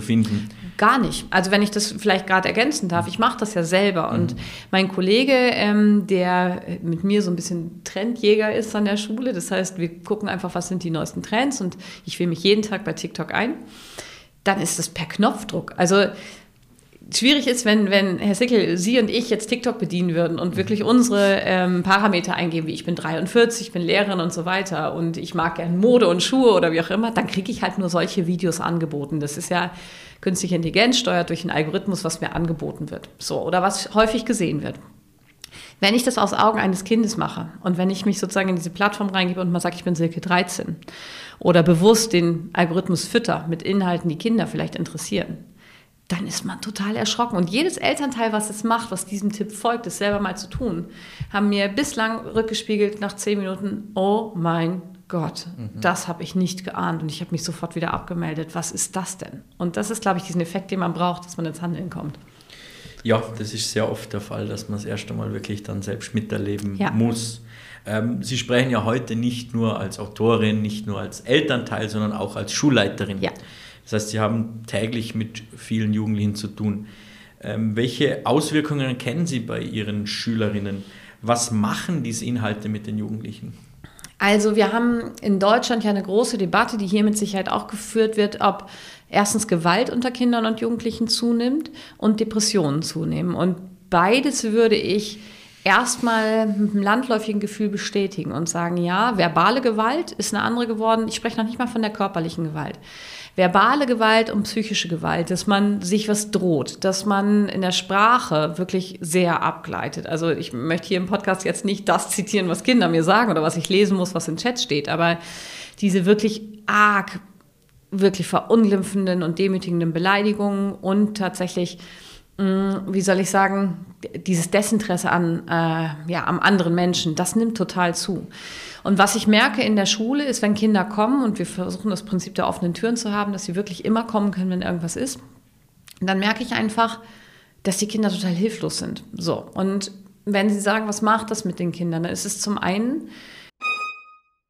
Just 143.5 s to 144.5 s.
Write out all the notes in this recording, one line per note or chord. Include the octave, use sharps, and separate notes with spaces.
D#6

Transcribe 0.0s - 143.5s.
finden. Gar nicht. Also wenn ich das vielleicht gerade ergänzen darf, ich mache das ja selber. Und mhm. mein Kollege, ähm, der mit mir so ein bisschen Trendjäger ist an der Schule, das heißt, wir gucken einfach, was sind die neuesten Trends und ich wähle mich jeden Tag bei TikTok ein, dann ist das per Knopfdruck. Also schwierig ist, wenn, wenn Herr Sickel, Sie und ich jetzt TikTok bedienen würden und wirklich unsere ähm, Parameter eingeben, wie ich bin 43, ich bin Lehrerin und so weiter und ich mag gerne Mode und Schuhe oder wie auch immer, dann kriege ich halt nur solche Videos angeboten. Das ist ja künstliche Intelligenz steuert durch einen Algorithmus, was mir angeboten wird. So, oder was häufig gesehen wird. Wenn ich das aus Augen eines Kindes mache und wenn ich mich sozusagen in diese Plattform reingebe und mal sage, ich bin Silke 13 oder bewusst den Algorithmus fütter mit Inhalten, die Kinder vielleicht interessieren, dann ist man total erschrocken. Und jedes Elternteil, was es macht, was diesem Tipp folgt, es selber mal zu tun, haben mir bislang rückgespiegelt nach zehn Minuten, oh mein Gott, mhm. das habe ich nicht geahnt und ich habe mich sofort wieder abgemeldet. Was ist das denn? Und das ist, glaube ich, diesen Effekt, den man braucht, dass man ins Handeln kommt. Ja, das ist sehr oft der Fall, dass man es erst einmal wirklich dann selbst miterleben ja. muss. Ähm, Sie sprechen ja heute nicht nur als Autorin, nicht nur als Elternteil, sondern auch als Schulleiterin. Ja. Das heißt, Sie haben täglich mit vielen Jugendlichen zu tun. Ähm, welche Auswirkungen kennen Sie bei Ihren Schülerinnen? Was machen diese Inhalte mit den Jugendlichen? Also wir haben in Deutschland ja eine große Debatte, die hier mit Sicherheit auch geführt wird, ob erstens Gewalt unter Kindern und Jugendlichen zunimmt und Depressionen zunehmen. Und beides würde ich erstmal mit einem landläufigen Gefühl bestätigen und sagen, ja, verbale Gewalt ist eine andere geworden. Ich spreche noch nicht mal von der körperlichen Gewalt verbale Gewalt und psychische Gewalt, dass man sich was droht, dass man in der Sprache wirklich sehr abgleitet. Also ich möchte hier im Podcast jetzt nicht das zitieren, was Kinder mir sagen oder was ich lesen muss, was im Chat steht, aber diese wirklich arg, wirklich verunglimpfenden und demütigenden Beleidigungen und tatsächlich mm, wie soll ich sagen, dieses Desinteresse an, äh, ja, am anderen Menschen, das nimmt total zu. Und was ich merke in der Schule ist, wenn Kinder kommen und wir versuchen das Prinzip der offenen Türen zu haben, dass sie wirklich immer kommen können, wenn irgendwas ist, dann merke ich einfach, dass die Kinder total hilflos sind. So. Und wenn Sie sagen, was macht das mit den Kindern, dann ist es zum einen,